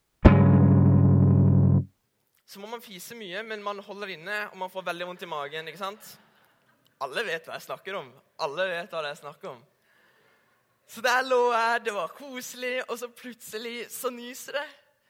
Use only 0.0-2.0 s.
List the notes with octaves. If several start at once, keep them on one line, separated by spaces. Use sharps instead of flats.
G2 C#3 F#3 G#3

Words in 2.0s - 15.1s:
så må man fise mye, men man holder inne, og man får veldig vondt i magen. ikke sant? Alle vet hva jeg snakker om. Alle vet hva jeg snakker om. Så der lå jeg, det var koselig, og så plutselig så nyser det.